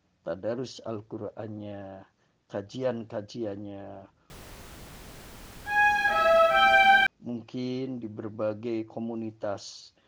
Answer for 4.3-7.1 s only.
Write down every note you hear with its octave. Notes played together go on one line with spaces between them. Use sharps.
G#5
E5
G5